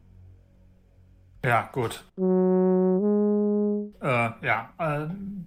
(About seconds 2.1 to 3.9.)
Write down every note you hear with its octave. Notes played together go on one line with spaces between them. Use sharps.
F#3
G#3